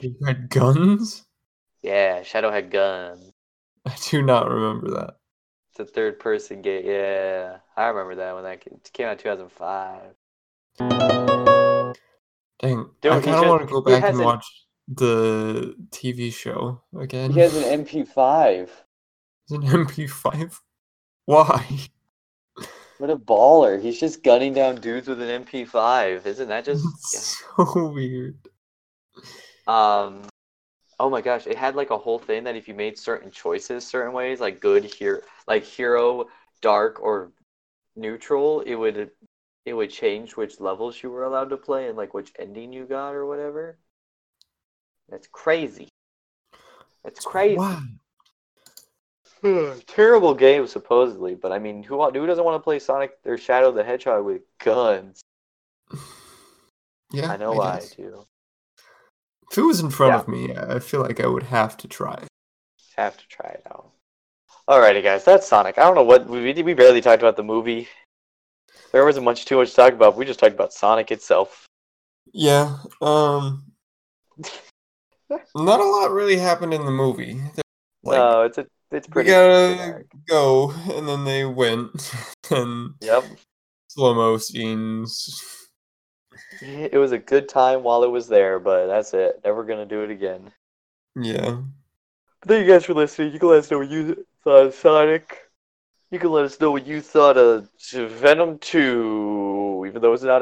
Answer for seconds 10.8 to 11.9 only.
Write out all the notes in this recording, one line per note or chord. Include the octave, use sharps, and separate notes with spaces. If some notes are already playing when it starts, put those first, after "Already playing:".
Already playing: B2 G#3 B3
D#5
E5
D#5
C#5
C#5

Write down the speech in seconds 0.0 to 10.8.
You had guns? Yeah, Shadow had guns. I do not remember that. It's a third person game. Yeah, I remember that when that ca- came out in 2005.